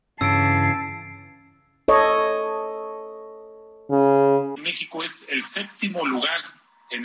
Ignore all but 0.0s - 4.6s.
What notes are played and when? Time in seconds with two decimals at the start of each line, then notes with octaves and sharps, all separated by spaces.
0.21 G2 C#3 E3 C#4 A5 E6 C7 D7
1.88 A4 C#5 D#5
3.91 C#3